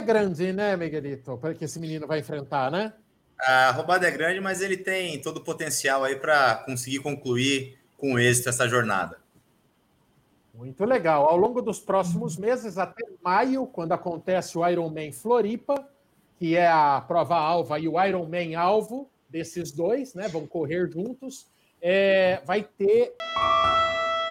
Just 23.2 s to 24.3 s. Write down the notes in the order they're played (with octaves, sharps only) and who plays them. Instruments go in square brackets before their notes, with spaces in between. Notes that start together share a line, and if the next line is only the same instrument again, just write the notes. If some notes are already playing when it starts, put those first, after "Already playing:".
Already playing: [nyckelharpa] E5
[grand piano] C#6
D6
E6